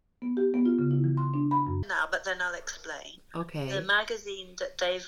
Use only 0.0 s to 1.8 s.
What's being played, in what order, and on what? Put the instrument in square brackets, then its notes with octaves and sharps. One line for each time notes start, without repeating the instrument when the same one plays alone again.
[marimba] B3
G4
B3
F4
C#3
E4
E3
C6
D4
B5
F#2